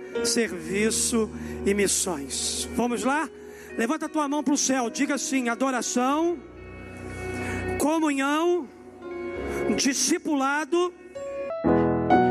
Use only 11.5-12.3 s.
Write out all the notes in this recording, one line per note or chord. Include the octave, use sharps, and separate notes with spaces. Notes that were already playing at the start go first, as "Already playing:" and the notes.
Already playing: E5
E2 B2 G#3 B3
B2 F#3 F#5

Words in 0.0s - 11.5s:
serviço e missões. Vamos lá? Levanta a tua mão para o céu, diga assim: adoração comunhão, discipulado,